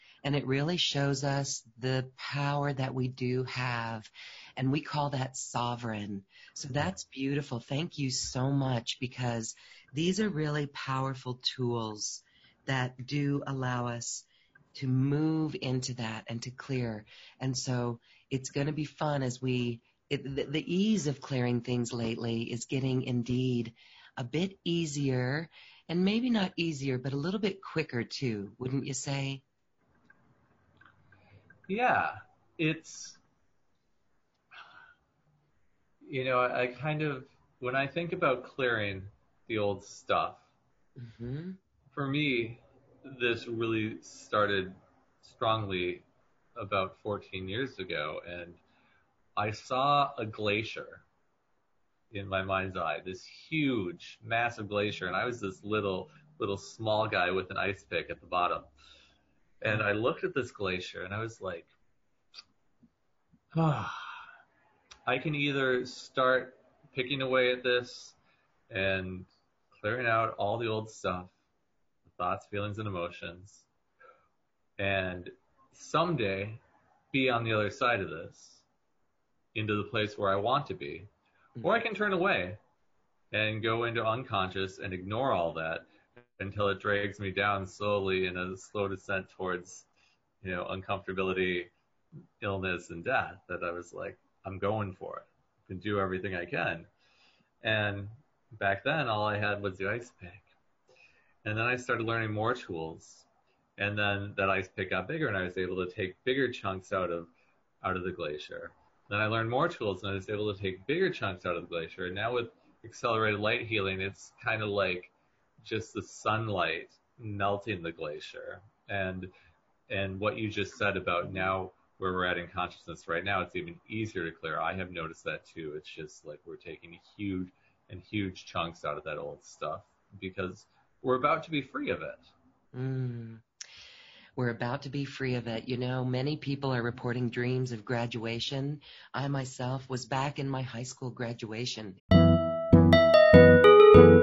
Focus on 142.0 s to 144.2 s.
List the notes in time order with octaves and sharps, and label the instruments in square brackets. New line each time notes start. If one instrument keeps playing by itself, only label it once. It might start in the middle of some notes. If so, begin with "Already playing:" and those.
[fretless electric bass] F#2 E3 B3 [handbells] E5
[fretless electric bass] F#2 E3 B3
[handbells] E5
D#5
[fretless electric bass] F#2 E3 B3 [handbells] B4
[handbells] G#4
A4
[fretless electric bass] F#2 E3 B3 [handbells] B4